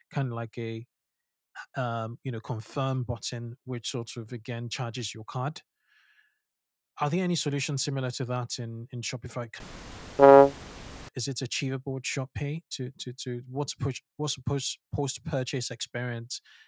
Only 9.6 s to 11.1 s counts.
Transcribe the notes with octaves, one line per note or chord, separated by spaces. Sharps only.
C#3